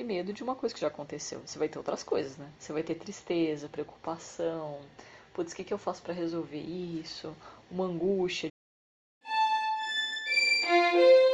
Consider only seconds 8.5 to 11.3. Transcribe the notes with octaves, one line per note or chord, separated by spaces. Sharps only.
A5
A6
D7
F4
C5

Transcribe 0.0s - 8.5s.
medo de uma coisa que já aconteceu. Você vai ter outras coisas, né? Você vai ter tristeza, preocupação. Putz, o que, que eu faço para resolver isso? Uma angústia